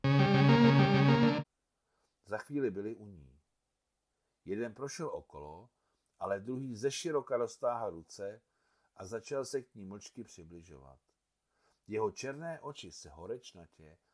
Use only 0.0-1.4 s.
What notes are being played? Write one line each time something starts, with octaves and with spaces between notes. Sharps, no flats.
C#3
G3
C#3
A#3
C#3
G3
C#3
A#3
D3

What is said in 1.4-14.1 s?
Za chvíli byli u ní. Jeden prošel okolo, ale druhý ze široka roztáhl ruce a začal se k ní mlčky přibližovat. Jeho černé oči se horečnatě